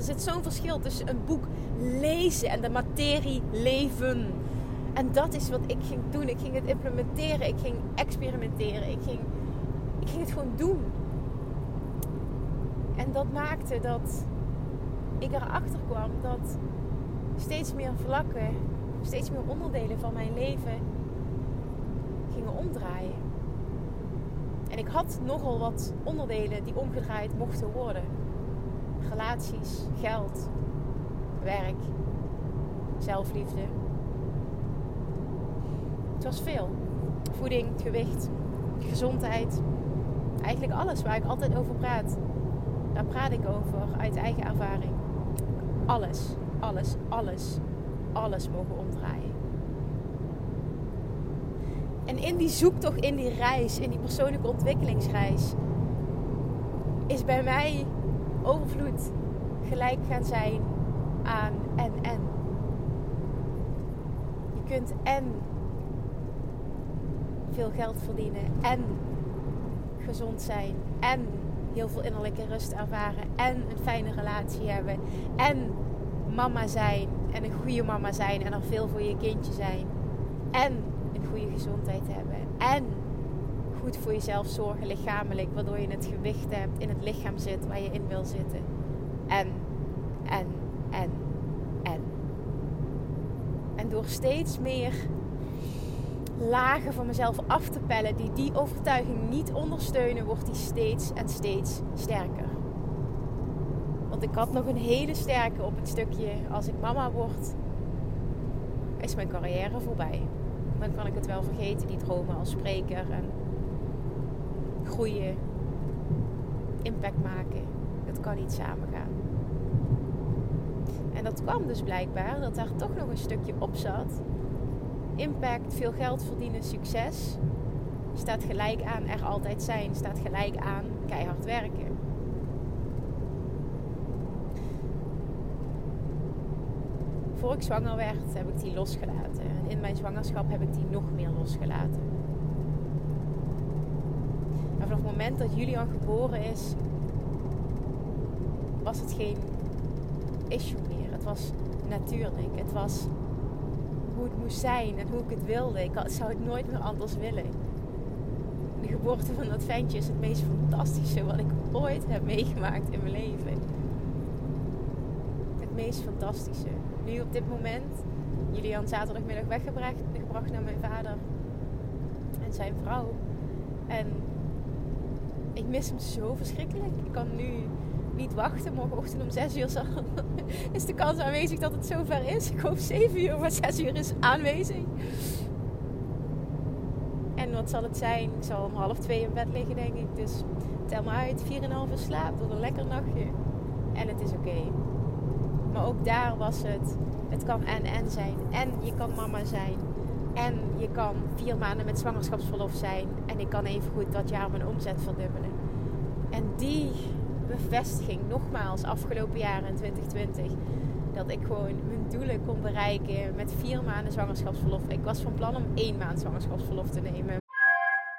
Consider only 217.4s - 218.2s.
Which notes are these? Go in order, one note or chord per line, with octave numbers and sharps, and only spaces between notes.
F5 G5 C6 G#6